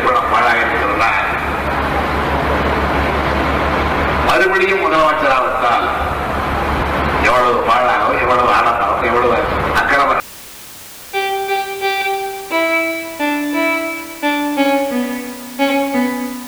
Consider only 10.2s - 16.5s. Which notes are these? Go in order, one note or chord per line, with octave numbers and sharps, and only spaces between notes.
G4
G4
G4
E4
D4
E4
D4
C#4
B3
C#4
B3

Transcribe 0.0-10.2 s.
பணம் பாழாயிருக்கிறதா மறுபடியும் முதலமைச்சராவிட்டால் எவ்வளவு பாழாகும் எவ்வளவு ஆனந்தாகும் எவ்வளவு அக்கிரமம்